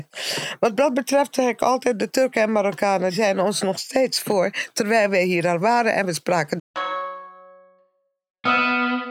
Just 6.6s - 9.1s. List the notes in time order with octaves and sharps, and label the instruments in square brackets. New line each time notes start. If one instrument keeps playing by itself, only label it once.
[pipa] F#3 C#5
[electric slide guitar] B3 [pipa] D#5 E5 F#5 [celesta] F6 E7